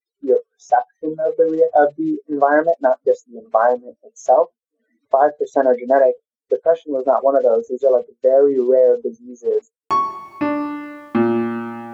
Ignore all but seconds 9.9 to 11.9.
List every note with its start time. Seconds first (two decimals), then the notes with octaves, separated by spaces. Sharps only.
9.91 C#6
10.41 D4
11.15 A#2